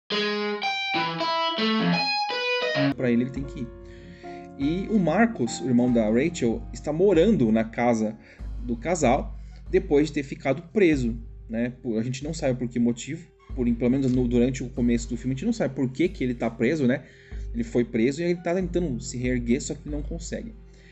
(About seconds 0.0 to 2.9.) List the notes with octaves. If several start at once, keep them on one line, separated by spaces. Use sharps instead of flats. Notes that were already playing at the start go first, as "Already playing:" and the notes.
G#3
G5
E3
E4
A3
F2
G#5
B4
D#5
C#3